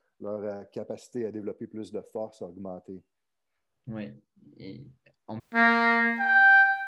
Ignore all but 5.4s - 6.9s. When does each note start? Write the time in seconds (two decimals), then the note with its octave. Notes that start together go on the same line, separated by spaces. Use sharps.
5.54 A#3
6.20 G5